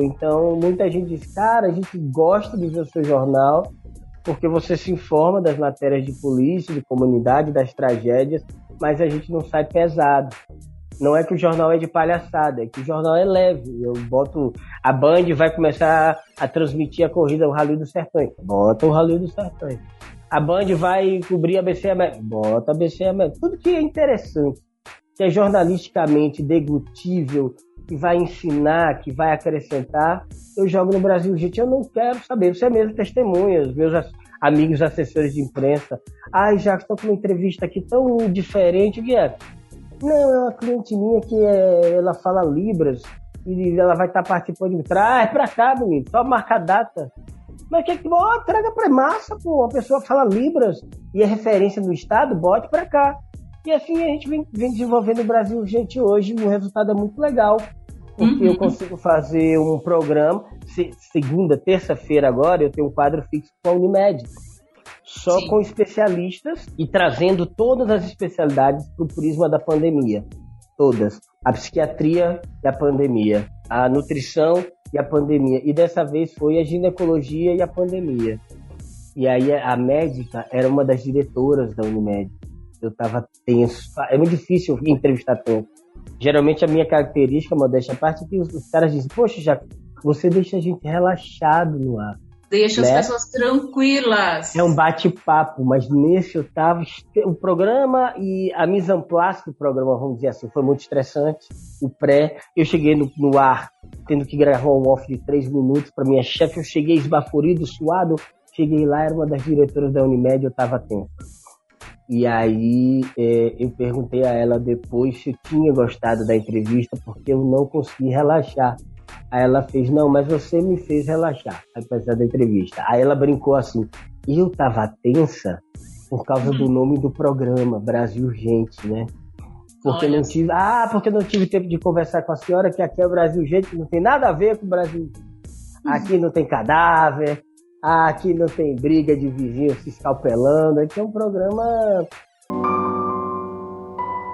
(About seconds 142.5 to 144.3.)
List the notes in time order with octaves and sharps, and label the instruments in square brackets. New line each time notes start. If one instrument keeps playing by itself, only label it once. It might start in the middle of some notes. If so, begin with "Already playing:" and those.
Already playing: [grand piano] G2 F#3 B3 D4 C6
D6
D6
C6
B5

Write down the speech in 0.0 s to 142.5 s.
Então, muita gente diz, cara, a gente gosta de ver o seu jornal, porque você se informa das matérias de polícia, de comunidade, das tragédias, mas a gente não sai pesado. Não é que o jornal é de palhaçada, é que o jornal é leve. Eu boto. A Band vai começar a transmitir a corrida, o Rally do Sertões. Bota o Rally do Sertões. A Band vai cobrir a BC América. Bota a BC América. Tudo que é interessante, que é jornalisticamente deglutível, que vai ensinar, que vai acrescentar, eu jogo no Brasil. Gente, eu não quero saber. Você é mesmo testemunha, os meus amigos assessores de imprensa. Ai, já estou com uma entrevista aqui tão diferente. é? Não, é uma cliente minha que é, ela fala Libras e ela vai estar tá participando de Traz pra cá, menino, só marcar data. Mas que que oh, traga pra massa, pô. A pessoa fala Libras e é referência no estado, bote pra cá. E assim a gente vem, vem desenvolvendo o Brasil gente hoje, o resultado é muito legal. Porque uhum. eu consigo fazer um programa, segunda, terça-feira agora, eu tenho um quadro fixo com a Unimed só Sim. com especialistas e trazendo todas as especialidades para o prisma da pandemia. Todas. A psiquiatria e a pandemia, a nutrição e a pandemia. E dessa vez foi a ginecologia e a pandemia. E aí a médica era uma das diretoras da Unimed. Eu estava tenso. É muito difícil entrevistar tanto. Geralmente a minha característica, modéstia à parte, é que os, os caras dizem, poxa, já você deixa a gente relaxado no ar. Deixa né? as pessoas tranquilas. É um bate-papo, mas nesse eu tava. O programa e a mise en place do programa, vamos dizer assim, foi muito estressante. O pré, eu cheguei no, no ar tendo que gravar um off de três minutos para minha chefe. Eu cheguei esbaforido, suado. Cheguei lá, era uma das diretoras da Unimed, eu tava tenso. E aí é, eu perguntei a ela depois se tinha gostado da entrevista, porque eu não consegui relaxar. Aí ela fez, não, mas você me fez relaxar, apesar da entrevista. Aí ela brincou assim, eu tava tensa, por causa do nome do programa, Brasil Gente, né? Porque Olha. não tive. Ah, porque não tive tempo de conversar com a senhora, que aqui é o Brasil Gente, não tem nada a ver com o Brasil. Aqui não tem cadáver, aqui não tem briga de vizinhos se escalpelando, aqui é um programa